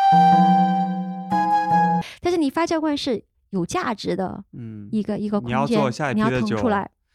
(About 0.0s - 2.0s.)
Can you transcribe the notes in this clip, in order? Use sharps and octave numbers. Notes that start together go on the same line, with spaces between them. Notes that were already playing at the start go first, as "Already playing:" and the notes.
Already playing: G5
F3
F#3
F#3 G#5
G#5
F3 G#5